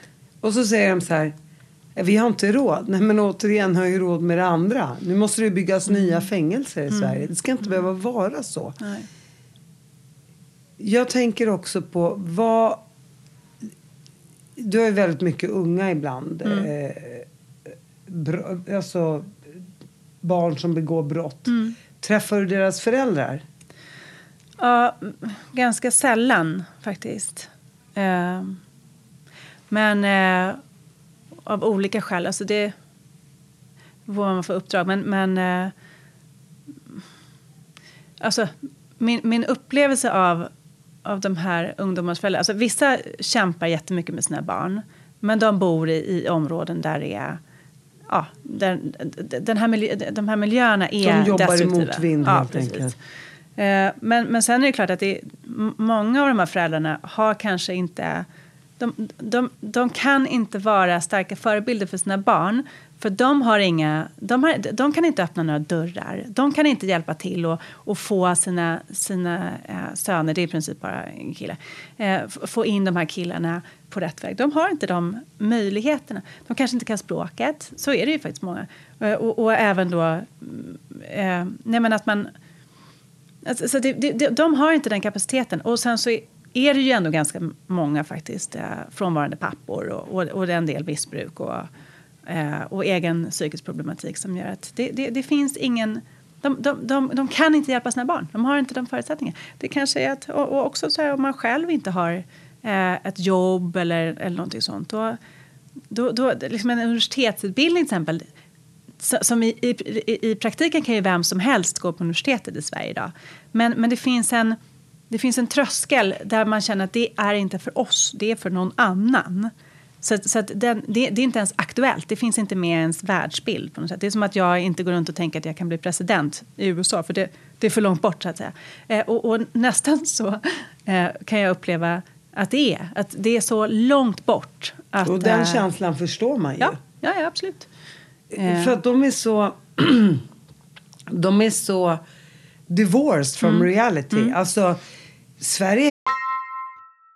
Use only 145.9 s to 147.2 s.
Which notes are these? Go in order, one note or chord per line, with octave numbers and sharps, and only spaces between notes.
C6 E6 A#6